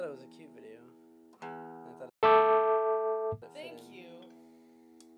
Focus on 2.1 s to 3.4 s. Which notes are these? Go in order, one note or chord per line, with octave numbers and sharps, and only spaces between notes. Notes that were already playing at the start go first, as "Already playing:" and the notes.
A4 E5 A5 D6 G6